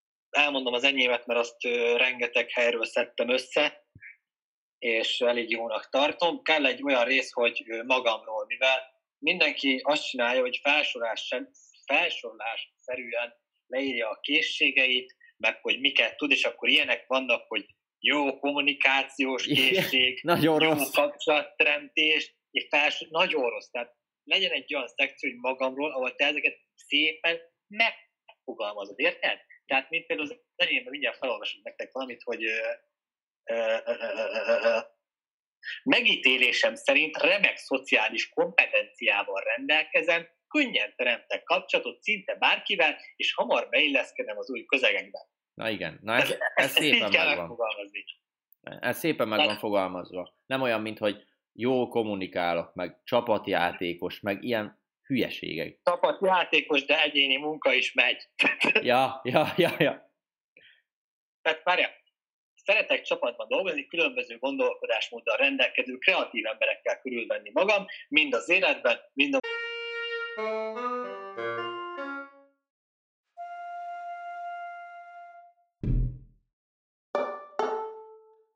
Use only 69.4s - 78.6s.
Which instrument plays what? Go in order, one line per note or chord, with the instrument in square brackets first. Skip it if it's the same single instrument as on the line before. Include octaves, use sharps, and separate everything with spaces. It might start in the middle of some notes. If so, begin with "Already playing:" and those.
[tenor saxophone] A#4
A3
B3
G3
A#2
F4
C#4
[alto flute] F5
[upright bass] E1
[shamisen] D5
A4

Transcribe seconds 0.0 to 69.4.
elmondom az enyémet, mert azt rengeteg helyről szedtem össze, és elég jónak tartom. Kell egy olyan rész, hogy magamról, mivel mindenki azt csinálja, hogy felsorolás, felsorolás szerűen leírja a készségeit, meg hogy miket tud, és akkor ilyenek vannak, hogy jó kommunikációs készség, nagyon jó rossz. kapcsolatteremtés, és felsor, nagyon rossz. Tehát legyen egy olyan szekció, hogy magamról, ahol te ezeket szépen megfogalmazod, érted? Tehát, mint például az enyémben mindjárt felolvasok nektek valamit, hogy megítélésem szerint remek szociális kompetenciával rendelkezem, könnyen teremtek kapcsolatot szinte bárkivel, és hamar beilleszkedem az új közegekbe. Na igen, na ez, ez, ez szépen megvan. Ez szépen meg van fogalmazva. Nem olyan, mint hogy jó kommunikálok, meg csapatjátékos, meg ilyen hülyeségek. Csapatjátékos, de egyéni munka is megy. ja, ja, ja, ja. Tehát várjál, szeretek csapatban dolgozni, különböző gondolkodásmóddal rendelkező kreatív emberekkel körülvenni magam, mind az életben, mind a